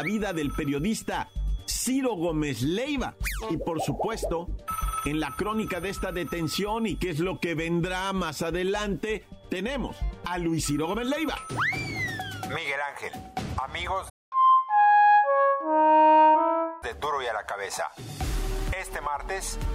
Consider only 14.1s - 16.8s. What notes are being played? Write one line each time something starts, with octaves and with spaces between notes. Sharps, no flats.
C6
G#5
C#5
D#4
E4